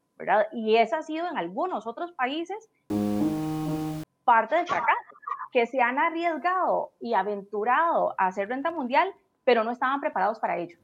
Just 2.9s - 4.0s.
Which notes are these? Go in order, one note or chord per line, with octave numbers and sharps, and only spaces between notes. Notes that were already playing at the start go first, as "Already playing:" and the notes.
Already playing: G#2
D#3
D#3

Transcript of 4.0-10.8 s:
parte del fracaso, que se han arriesgado y aventurado a hacer renta mundial, pero no estaban preparados para ello.